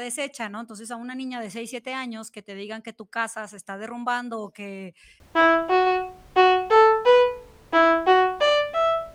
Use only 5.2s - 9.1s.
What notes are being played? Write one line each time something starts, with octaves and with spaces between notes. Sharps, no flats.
E4
F#4
F#4
A4
B4
E4
F#4
D5
E5